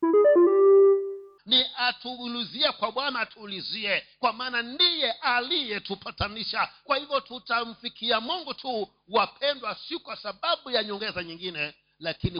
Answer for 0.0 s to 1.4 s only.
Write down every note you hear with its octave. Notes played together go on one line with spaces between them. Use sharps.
E4
G#4
D5
F4
G4